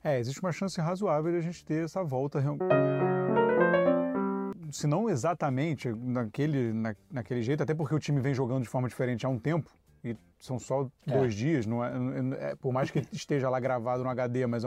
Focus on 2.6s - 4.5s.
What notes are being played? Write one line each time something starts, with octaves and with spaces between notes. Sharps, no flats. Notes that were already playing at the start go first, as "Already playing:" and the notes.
Already playing: F#3
C#3 D#5
F#3
A3
A#4
B4
F3 C5
C#5
C4 D5
G3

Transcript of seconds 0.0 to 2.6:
É, existe uma chance razoável de a gente ter essa volta,